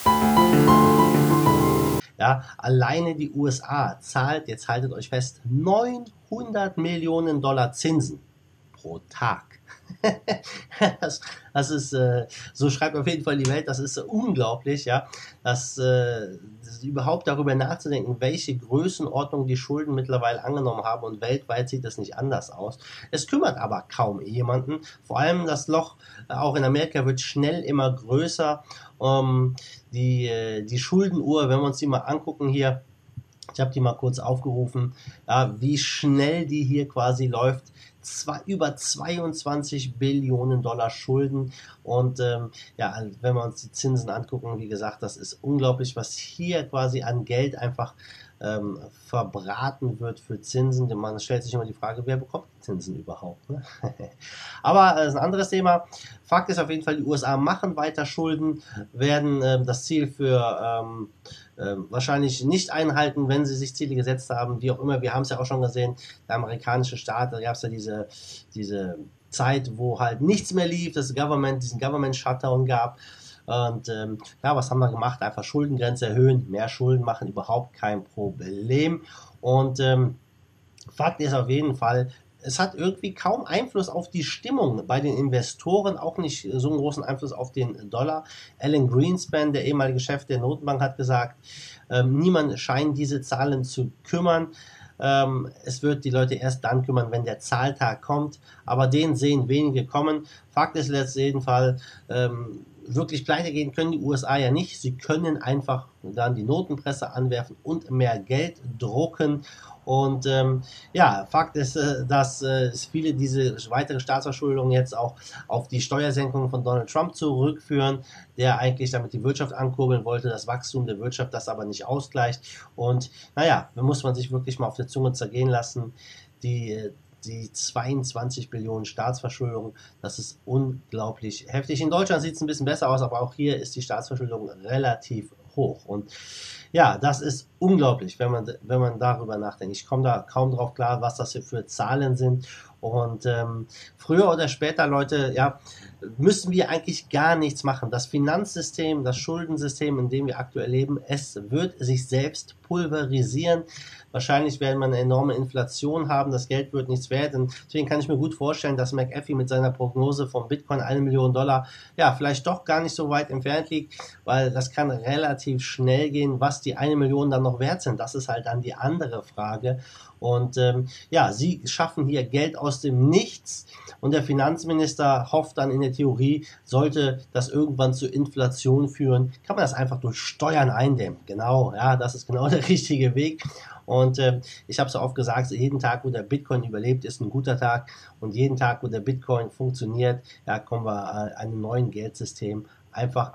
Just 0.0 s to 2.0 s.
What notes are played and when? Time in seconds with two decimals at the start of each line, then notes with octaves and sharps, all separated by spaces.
0.06 D2 B5
0.22 D2
0.37 F3 B5
0.53 D3
0.68 D2 C6
0.84 D2
0.99 F3 B5
1.14 D3
1.30 E3 C6
1.46 E1 B5
1.61 C3 C6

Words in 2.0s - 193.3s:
Ja, alleine die USA zahlt, jetzt haltet euch fest, 900 Millionen Dollar Zinsen pro Tag. das, das, ist, äh, so schreibt auf jeden Fall die Welt, das ist äh, unglaublich, ja, dass, äh, überhaupt darüber nachzudenken, welche Größenordnung die Schulden mittlerweile angenommen haben und weltweit sieht das nicht anders aus. Es kümmert aber kaum jemanden, vor allem das Loch äh, auch in Amerika wird schnell immer größer. Ähm, die, äh, die Schuldenuhr, wenn wir uns die mal angucken hier, ich habe die mal kurz aufgerufen, ja, wie schnell die hier quasi läuft zwei, über 22 Billionen Dollar Schulden. Und ähm, ja, wenn wir uns die Zinsen angucken, wie gesagt, das ist unglaublich, was hier quasi an Geld einfach ähm, verbraten wird für Zinsen. Man stellt sich immer die Frage, wer bekommt Zinsen überhaupt? Ne? Aber das äh, ist ein anderes Thema. Fakt ist auf jeden Fall, die USA machen weiter Schulden, werden ähm, das Ziel für ähm, äh, wahrscheinlich nicht einhalten, wenn sie sich Ziele gesetzt haben, wie auch immer. Wir haben es ja auch schon gesehen, der amerikanische Staat, da gab es ja diese, diese Zeit, wo halt nichts mehr lief, das Government, diesen Government Shutdown gab. Und ähm, ja, was haben wir gemacht? Einfach Schuldengrenze erhöhen, mehr Schulden machen, überhaupt kein Problem. Und ähm, Fakt ist auf jeden Fall, es hat irgendwie kaum Einfluss auf die Stimmung bei den Investoren, auch nicht so einen großen Einfluss auf den Dollar. Alan Greenspan, der ehemalige Chef der Notenbank, hat gesagt, ähm, niemand scheint diese Zahlen zu kümmern. Ähm, es wird die Leute erst dann kümmern, wenn der Zahltag kommt, aber den sehen wenige kommen. Fakt ist letzten jedenfalls, ähm, wirklich pleite gehen können die USA ja nicht. Sie können einfach dann die Notenpresse anwerfen und mehr Geld drucken und ähm, ja, Fakt ist, äh, dass äh, viele diese weitere Staatsverschuldung jetzt auch auf die Steuersenkung von Donald Trump zurückführen, der eigentlich damit die Wirtschaft ankurbeln wollte, das Wachstum der Wirtschaft das aber nicht ausgleicht. Und naja, da muss man sich wirklich mal auf der Zunge zergehen lassen. Die die 22 Billionen Staatsverschuldung, das ist unglaublich heftig. In Deutschland sieht es ein bisschen besser aus, aber auch hier ist die Staatsverschuldung relativ hoch. Und ja, das ist unglaublich, wenn man, wenn man darüber nachdenkt. Ich komme da kaum drauf klar, was das hier für Zahlen sind. Und ähm, früher oder später, Leute, ja, müssen wir eigentlich gar nichts machen. Das Finanzsystem, das Schuldensystem, in dem wir aktuell leben, es wird sich selbst pulverisieren. Wahrscheinlich werden wir eine enorme Inflation haben, das Geld wird nichts wert. Und deswegen kann ich mir gut vorstellen, dass McAfee mit seiner Prognose von Bitcoin eine Million Dollar ja vielleicht doch gar nicht so weit entfernt liegt, weil das kann relativ schnell gehen, was die eine Million dann noch wert sind. Das ist halt dann die andere Frage. Und ähm, ja, sie schaffen hier Geld aus dem Nichts und der Finanzminister hofft dann in der Theorie, sollte das irgendwann zu Inflation führen, kann man das einfach durch Steuern eindämmen. Genau, ja, das ist genau der richtige Weg. Und äh, ich habe es oft gesagt, jeden Tag, wo der Bitcoin überlebt, ist ein guter Tag. Und jeden Tag, wo der Bitcoin funktioniert, ja, kommen wir äh, einem neuen Geldsystem einfach